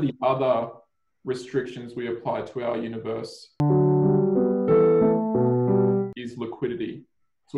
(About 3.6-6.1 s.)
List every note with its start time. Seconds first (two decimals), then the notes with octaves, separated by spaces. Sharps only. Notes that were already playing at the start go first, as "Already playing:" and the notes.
Already playing: D3
3.70 F#3
4.03 G3
4.35 B3
4.68 E3 A4
5.01 A3
5.34 B2
5.67 G3